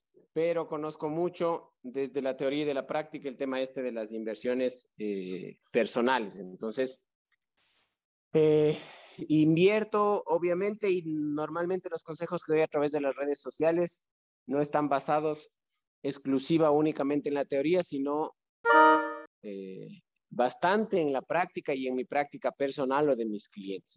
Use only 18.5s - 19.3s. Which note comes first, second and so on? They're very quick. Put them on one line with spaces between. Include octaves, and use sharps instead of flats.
A#4 D5 D#4